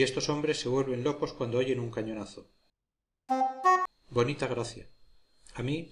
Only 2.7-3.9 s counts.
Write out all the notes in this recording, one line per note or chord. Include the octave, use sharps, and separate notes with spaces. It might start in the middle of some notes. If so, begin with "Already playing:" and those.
C4
F#4